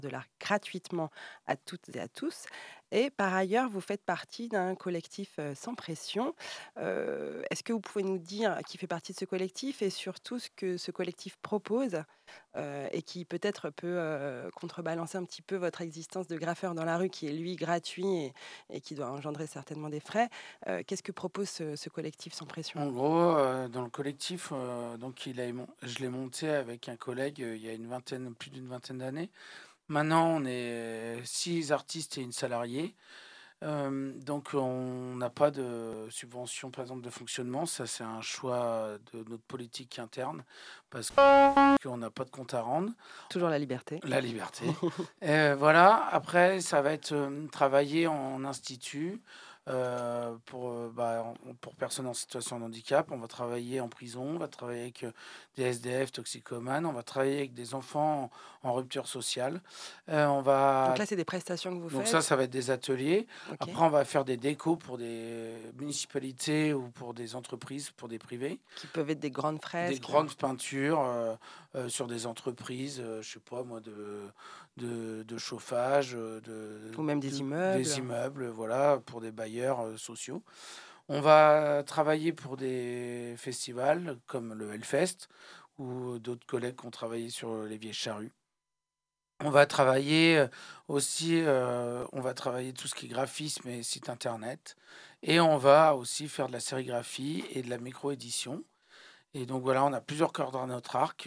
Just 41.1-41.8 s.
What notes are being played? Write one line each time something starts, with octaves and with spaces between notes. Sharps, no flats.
C#4
C#4